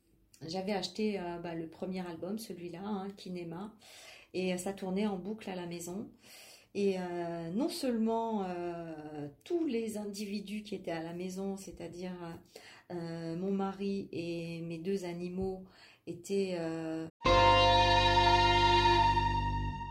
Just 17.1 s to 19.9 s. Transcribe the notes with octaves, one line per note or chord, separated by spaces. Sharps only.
G1 F4 C5 A#5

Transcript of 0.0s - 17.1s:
j'avais acheté euh, bah, le premier album, celui-là, hein, Kinema, et ça tournait en boucle à la maison. Et euh, non seulement euh, tous les individus qui étaient à la maison, c'est-à-dire euh, mon mari et mes deux animaux, étaient